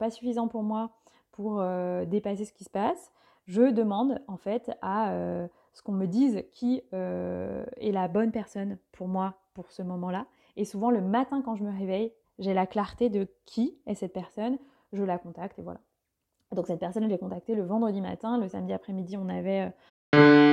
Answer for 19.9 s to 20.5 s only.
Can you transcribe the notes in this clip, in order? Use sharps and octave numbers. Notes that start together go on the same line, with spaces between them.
D3